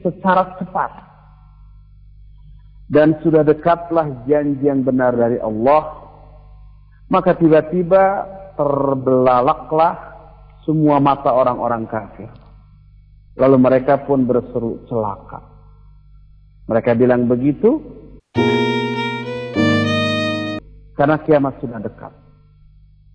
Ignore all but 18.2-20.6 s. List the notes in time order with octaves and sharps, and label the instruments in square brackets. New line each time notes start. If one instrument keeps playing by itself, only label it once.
[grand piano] B2 A#3 F4 G#4 [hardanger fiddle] A#4
[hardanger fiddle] A#4
B4
[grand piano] G#2 D#3 A#3 [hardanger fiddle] D5
[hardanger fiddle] D#5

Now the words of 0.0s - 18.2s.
secara cepat. Dan sudah dekatlah janji yang benar dari Allah. Maka tiba-tiba terbelalaklah semua mata orang-orang kafir. Lalu mereka pun berseru celaka. Mereka bilang begitu